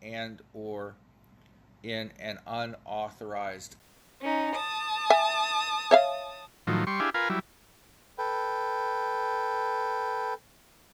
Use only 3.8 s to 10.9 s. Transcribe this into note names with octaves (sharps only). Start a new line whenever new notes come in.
C#4 D#4
A5 D#6
E5 G#5
C#5 E5 F5
A2 D#3 F3 F#3
G3 C6 C#6
D4 E4 G4 G#4 F5
F4 A#4 B4 F5 G#5
F#3 G3 E4
A4 B4 G5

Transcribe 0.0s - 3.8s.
and or in an unauthorized